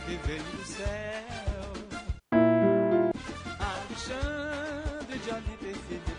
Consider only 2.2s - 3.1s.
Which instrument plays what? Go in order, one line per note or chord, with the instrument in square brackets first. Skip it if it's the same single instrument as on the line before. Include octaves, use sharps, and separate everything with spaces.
[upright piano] A#2 [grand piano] E4
[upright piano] G3
F4